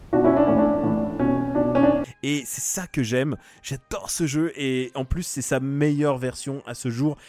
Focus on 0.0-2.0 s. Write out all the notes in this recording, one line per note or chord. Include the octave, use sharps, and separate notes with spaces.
B2 D4 F#4
C#4 E4
D4
A2 E3 C#4
D4
A2 E3
B2 C#4
B2 D4
C#4
D4